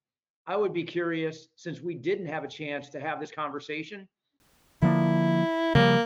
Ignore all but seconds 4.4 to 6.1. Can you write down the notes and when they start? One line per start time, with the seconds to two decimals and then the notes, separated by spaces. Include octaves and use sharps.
4.82 D3 F3 A#3 E4
5.75 C#3 F3 G3 A#3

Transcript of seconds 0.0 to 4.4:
I would be curious, since we didn't have a chance to have this conversation,